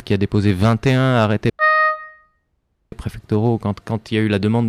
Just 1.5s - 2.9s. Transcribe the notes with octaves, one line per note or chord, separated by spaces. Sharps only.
D#5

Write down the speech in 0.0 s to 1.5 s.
qui a déposé 21 arrêtés